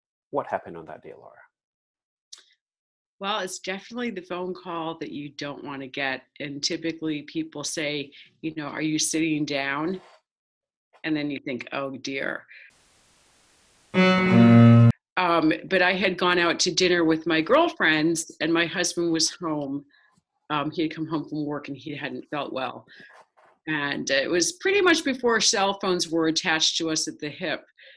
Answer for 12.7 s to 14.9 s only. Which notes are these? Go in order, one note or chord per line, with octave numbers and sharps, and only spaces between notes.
F#3
A#2